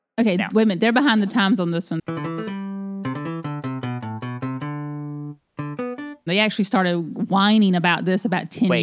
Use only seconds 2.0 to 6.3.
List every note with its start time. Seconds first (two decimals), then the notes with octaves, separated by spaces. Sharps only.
2.08 E3
2.17 D3
2.24 E3
2.38 A3
2.47 G3
3.05 C3
3.15 D3
3.25 E3
3.44 D3
3.64 C3
3.83 B2
4.02 A2
4.22 B2
4.42 C3
4.62 D3
5.59 D3
5.79 B3
5.98 D4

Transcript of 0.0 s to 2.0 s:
Okay, Now- wait a minute. They're behind the times on this one.